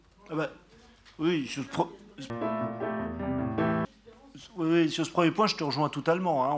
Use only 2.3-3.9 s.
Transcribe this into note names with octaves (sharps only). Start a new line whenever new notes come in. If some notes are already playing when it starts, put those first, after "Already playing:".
Already playing: A#2
A3 E4
A#2
A3 E4 G4
E2
C3 G3
A2
E3 A3 E4 G4